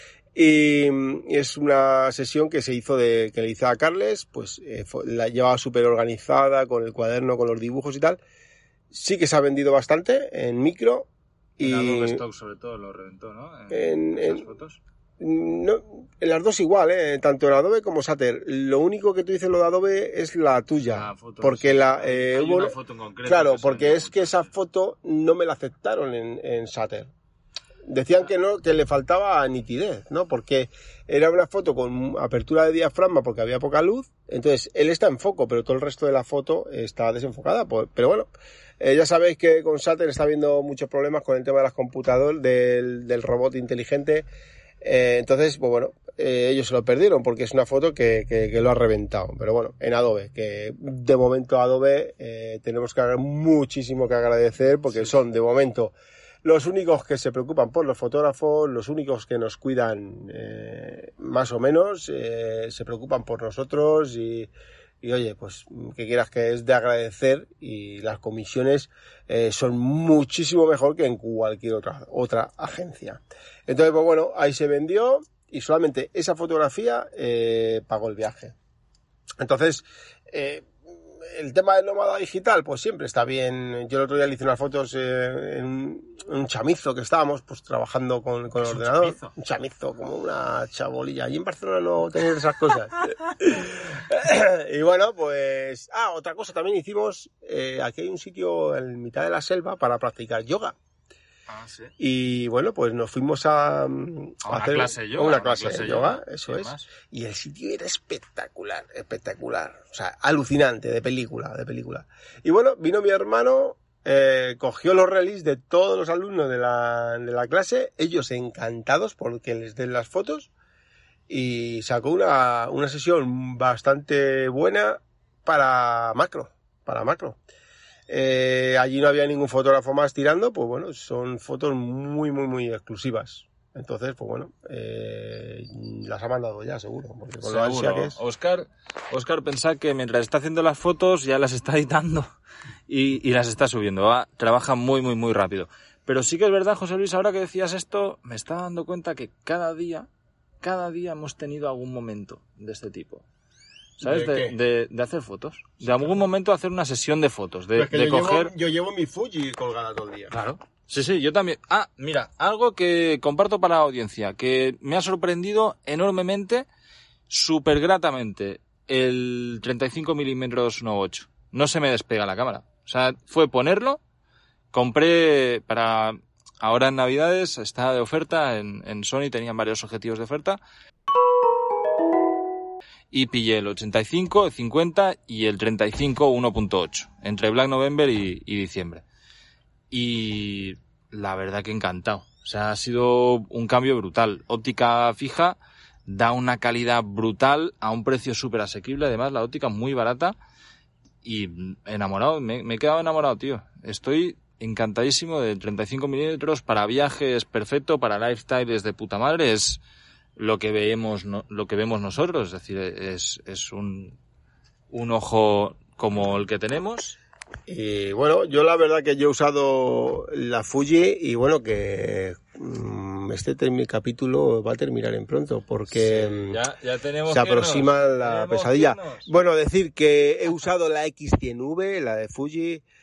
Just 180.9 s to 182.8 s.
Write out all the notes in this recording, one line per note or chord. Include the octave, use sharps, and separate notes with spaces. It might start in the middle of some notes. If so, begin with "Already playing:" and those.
C#6
B4 B5
A#4 A#5
G#4 G#5
D#5
E4 E5
F#4 F#5